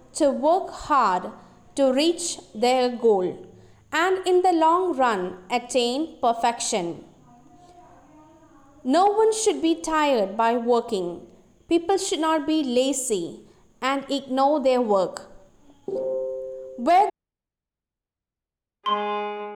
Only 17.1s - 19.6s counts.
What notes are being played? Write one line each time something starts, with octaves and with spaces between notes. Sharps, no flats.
G#3 C6